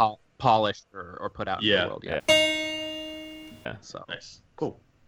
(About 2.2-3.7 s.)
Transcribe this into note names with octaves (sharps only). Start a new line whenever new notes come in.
D#4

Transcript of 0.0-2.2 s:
pol- polished or, or put out in Yeah, the world yet.